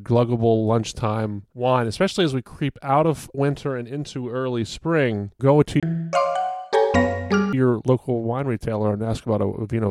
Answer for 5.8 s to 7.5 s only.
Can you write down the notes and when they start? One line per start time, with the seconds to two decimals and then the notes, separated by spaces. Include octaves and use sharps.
5.83 E3
6.13 C#5 D#5 F5 C6 D6
6.35 F#5
6.73 G4 A4 C#5 G5 G#5 A#5
6.94 F#2 B3 B4 C#5 F5 A#6
7.31 G3 G#4 D6 F6